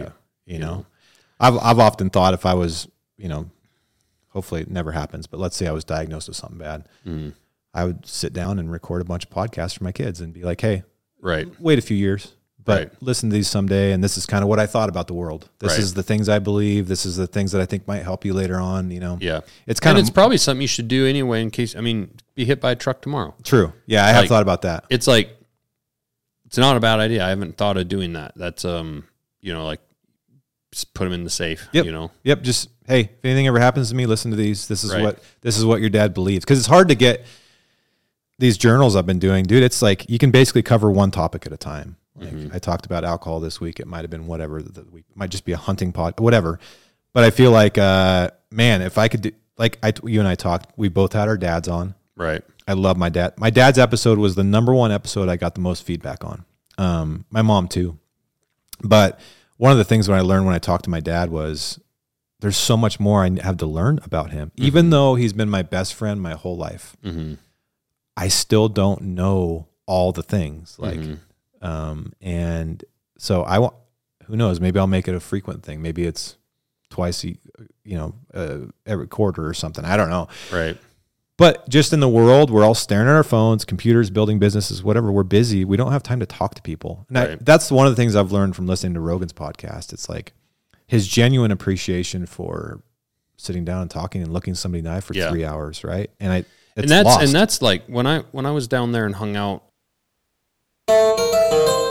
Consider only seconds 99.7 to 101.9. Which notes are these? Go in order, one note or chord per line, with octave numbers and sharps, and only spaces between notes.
A3
A#4
E5
D#3
C5